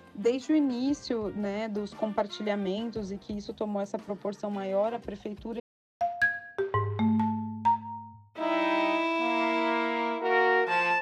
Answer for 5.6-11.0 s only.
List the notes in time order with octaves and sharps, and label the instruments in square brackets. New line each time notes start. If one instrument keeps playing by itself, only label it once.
[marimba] F5
G#6
G4
G#2
A3
A5
A#5
[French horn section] G3 D#4 [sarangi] E4
[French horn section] A#3
A#3 F#4 A#4
[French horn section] F3 [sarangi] A5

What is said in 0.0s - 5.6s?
Desde o início, né, dos compartilhamentos e que isso tomou essa proporção maior, a prefeitura